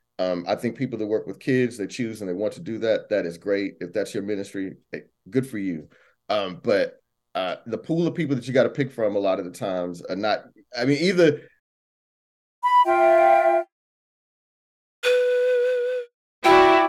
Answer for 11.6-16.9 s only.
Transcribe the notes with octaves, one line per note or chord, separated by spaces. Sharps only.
B5
F4 E5 G5
B4
E4 F#4 D5 G5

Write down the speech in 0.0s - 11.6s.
Um, I think people that work with kids, they choose and they want to do that. That is great. If that's your ministry, eh, good for you. Um, but uh, the pool of people that you got to pick from a lot of the times are not. I mean, either